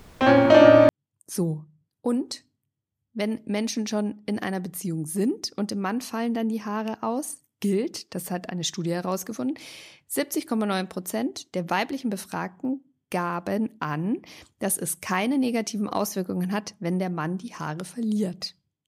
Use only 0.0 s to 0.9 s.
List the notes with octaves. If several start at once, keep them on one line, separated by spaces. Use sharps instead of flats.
C4
A#2 C#4
A#2
D#4
D4
A#2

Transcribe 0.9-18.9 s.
So. Und wenn Menschen schon in einer Beziehung sind und dem Mann fallen dann die Haare aus, gilt, das hat eine Studie herausgefunden, 70,9 Prozent der weiblichen Befragten gaben an, dass es keine negativen Auswirkungen hat, wenn der Mann die Haare verliert.